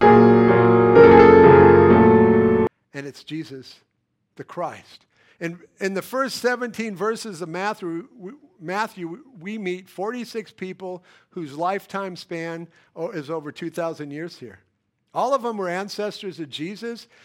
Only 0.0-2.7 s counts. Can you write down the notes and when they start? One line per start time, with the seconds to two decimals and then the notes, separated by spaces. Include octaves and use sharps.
0.01 A#2 F#3 A#3 G#4
0.48 A#2 F#3 A#3
0.95 F#2 C#3 F3 A#3 A#4
1.03 A4
1.11 G#4
1.19 A4
1.43 F#2 C#3 F3 A#3
1.90 A#2 F#3 A3